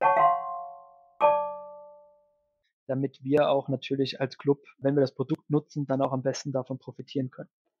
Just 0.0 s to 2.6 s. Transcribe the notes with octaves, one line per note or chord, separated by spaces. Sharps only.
C#5 F#5 A5 C#6
F5 F#5 C6
D5 A5 D6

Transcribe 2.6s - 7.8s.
damit wir auch natürlich als Club, wenn wir das Produkt nutzen, dann auch am besten davon profitieren können.